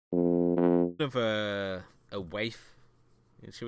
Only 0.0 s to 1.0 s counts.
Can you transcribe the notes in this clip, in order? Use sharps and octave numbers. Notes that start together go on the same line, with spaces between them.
F2
F2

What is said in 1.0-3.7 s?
of a a waif, shall